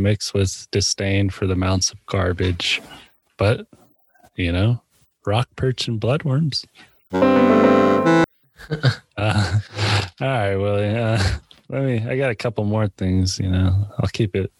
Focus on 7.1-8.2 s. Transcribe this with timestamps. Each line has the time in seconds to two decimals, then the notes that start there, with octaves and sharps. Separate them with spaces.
7.13 F#2
7.22 G2 C4
7.36 B3
7.50 A3
7.64 C4
8.05 E3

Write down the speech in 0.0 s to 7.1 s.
mixed with disdain for the mounts of garbage. But you know, rock perch and bloodworms.